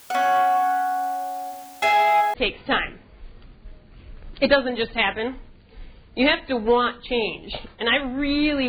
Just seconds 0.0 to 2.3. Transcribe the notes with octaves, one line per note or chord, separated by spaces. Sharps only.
C#4 F#5
G#4 E5 G#5